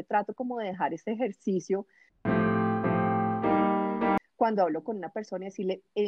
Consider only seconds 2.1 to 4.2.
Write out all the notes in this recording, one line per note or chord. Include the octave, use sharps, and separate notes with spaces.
A2 F3 C4 G4
A2 F3 C4 G4
G3 A#3 D#4 G4
G3 A#3 D#4 G4